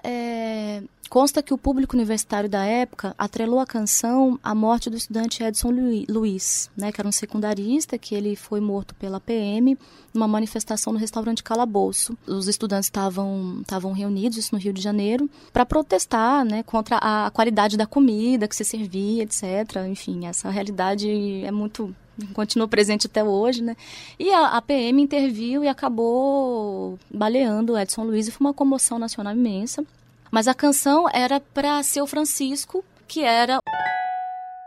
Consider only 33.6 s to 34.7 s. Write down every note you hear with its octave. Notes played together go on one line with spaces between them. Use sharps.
A5
F#5
G#5
B6